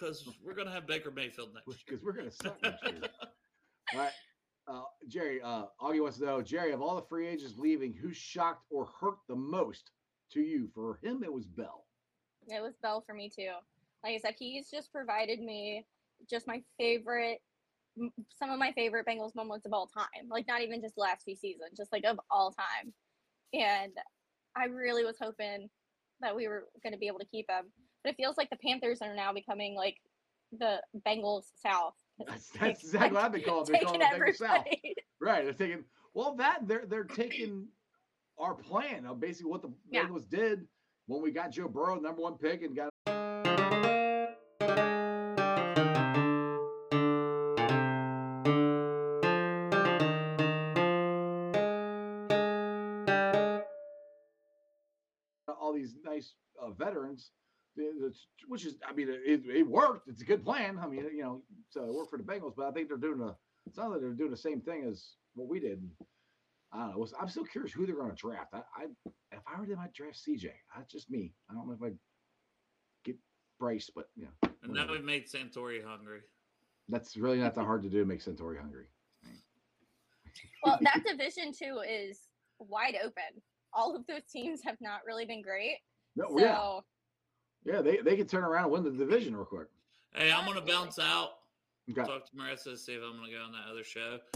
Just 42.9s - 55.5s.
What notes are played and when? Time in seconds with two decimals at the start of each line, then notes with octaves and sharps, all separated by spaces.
43.07 G#3
43.45 F3
43.57 G3
43.71 G#3
43.83 A#3
44.61 G#3
44.68 G3
44.77 G#3
45.37 G3
45.56 F3
45.76 D#3
45.95 C3
46.14 D3
46.91 D3
47.57 A#2
47.69 C3
48.45 D3
49.23 F3
49.72 G3
49.85 F3
50.00 D#3
50.39 D#3
50.76 F3
51.54 G#3
52.30 G#3
53.07 G3
53.33 G#3